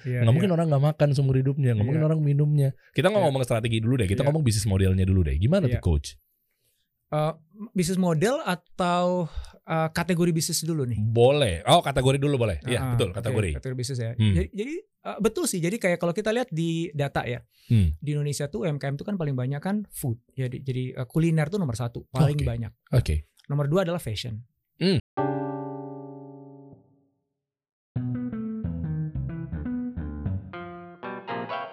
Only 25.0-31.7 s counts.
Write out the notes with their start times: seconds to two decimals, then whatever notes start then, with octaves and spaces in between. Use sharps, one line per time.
25.17 C#3 D4 G4
27.96 B2
28.14 B3
28.32 A3
28.64 E2
28.84 D#3
29.15 C2
29.29 E3
29.52 D2
29.65 B3
29.97 D2
30.25 F#2
30.53 F3
31.03 B2 G3
31.28 A#1 C3 F3 A#3 G#4 A#5
31.49 B4 C#5 E5 F5 G5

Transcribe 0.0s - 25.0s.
Iya, nggak iya. mungkin orang nggak makan seumur hidupnya, nggak mungkin Iya. orang minumnya. Kita nggak Iya. ngomong strategi dulu deh, kita Iya. ngomong bisnis modelnya dulu deh. Gimana tuh Iya. coach? Eh, bisnis model atau eh, kategori bisnis dulu nih? Boleh. Oh kategori dulu boleh. Iya Ah, betul oke, kategori. kategori bisnis ya. Hmm. Jadi, jadi eh, betul sih. Jadi kayak kalau kita lihat di data ya, Hmm. di Indonesia tuh UMKM tuh kan paling banyak kan food. Jadi jadi eh, kuliner tuh nomor satu, paling Oke. banyak. Oke. Nomor dua adalah fashion. Hmm.